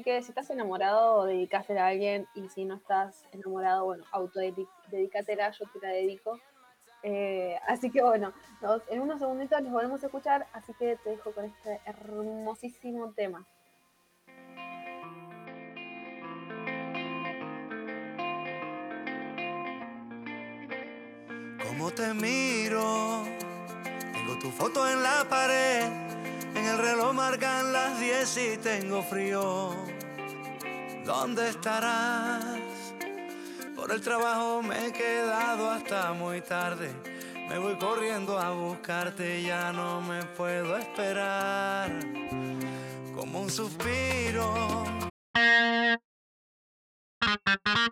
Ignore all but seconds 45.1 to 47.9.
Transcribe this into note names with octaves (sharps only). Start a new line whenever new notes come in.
A#3
A#3
G#3
G3
G#3
A#3